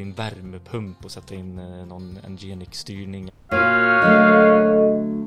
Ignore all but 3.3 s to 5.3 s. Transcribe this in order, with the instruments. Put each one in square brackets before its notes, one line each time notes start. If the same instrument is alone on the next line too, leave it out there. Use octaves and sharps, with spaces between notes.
[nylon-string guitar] A#2 [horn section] A#3 C#4 F#4 [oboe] F5
[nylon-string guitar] D3 F#3 A3 [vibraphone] A4 D#5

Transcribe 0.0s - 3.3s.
din värmepump och sätta in eh, någon Ngenic-styrning